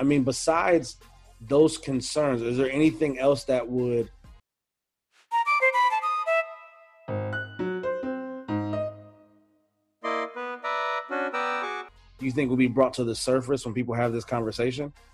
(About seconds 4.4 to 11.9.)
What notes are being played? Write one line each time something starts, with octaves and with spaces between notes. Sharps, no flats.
A#5
D6
C5
B5
A5
D#6
E5
G#1
F#6
F#3
C5
C4
G#2
D#5
A#3 E4 D5 D#5 C6
B3 B4
B4 D5 E5 A#5
C#4 D4 F#4
B3 B4 D5 G5 A#5 E6
F#4 G#4 C#6 D6